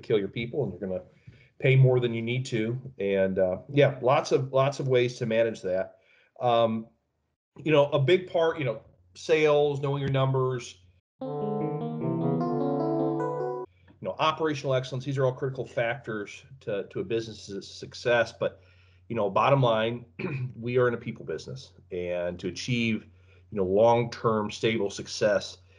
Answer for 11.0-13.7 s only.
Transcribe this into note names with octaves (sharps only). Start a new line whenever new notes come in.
D3 C4
G#3
D#3
A#3
C3 E3
C#3 B3
D3 F4
C#4
E4
C4
B4
F#4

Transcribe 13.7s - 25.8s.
you know, operational excellence. These are all critical factors to, to a business's success. But, you know, bottom line, we are in a people business. And to achieve, you know, long-term stable success,